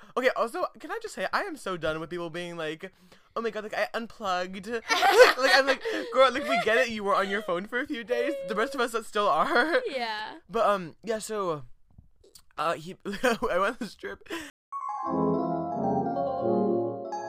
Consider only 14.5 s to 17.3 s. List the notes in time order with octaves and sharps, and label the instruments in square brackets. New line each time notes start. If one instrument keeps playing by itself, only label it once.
[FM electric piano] C#6
C6
G#5
G5
[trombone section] F2 E3 G#3 C4 E4 [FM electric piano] E5
[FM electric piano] E5
F5
[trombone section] F2 C#3 G3 A#3 [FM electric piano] G#5
[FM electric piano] G5
F5
C#5
C5
[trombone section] A#2 G3 C#4 F4 G#4 [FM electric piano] C#5
[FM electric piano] E5
G#5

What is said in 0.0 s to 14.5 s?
okay. Also, can I just say I am so done with people being like, "Oh my god, like I unplugged." like, I'm like, girl, like we get it. You were on your phone for a few days. The rest of us that still are. yeah. But um, yeah. So, uh, he I went on this trip,